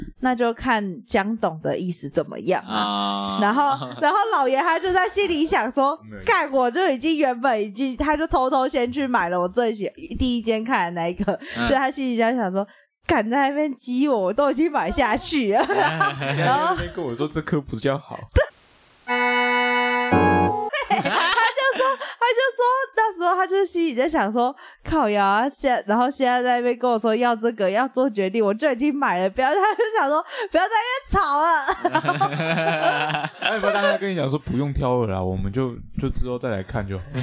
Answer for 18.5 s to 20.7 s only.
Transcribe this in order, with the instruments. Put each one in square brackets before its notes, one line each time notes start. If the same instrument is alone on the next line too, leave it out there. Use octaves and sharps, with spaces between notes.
[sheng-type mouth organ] B3 A5 B5 [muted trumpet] F#5
[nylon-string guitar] F#2 F3 D4 [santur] B3 G#4 A4 [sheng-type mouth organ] C#5 G#5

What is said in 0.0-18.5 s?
那就看江董的意思怎么样啊。啊，然后，然后老爷他就在心里想说 没有：“看，我就已经原本已经，他就偷偷先去买了我最喜第一间看的那一个，嗯所以他心里在想说，敢在那边激我，我都已经买下去了。”现在在那边跟我说这颗比较好，